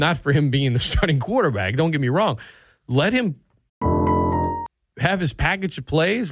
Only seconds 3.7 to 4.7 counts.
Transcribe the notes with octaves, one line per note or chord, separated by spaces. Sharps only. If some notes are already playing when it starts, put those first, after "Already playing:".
F1 F2 D3 F3 A3 B5
B5
A#5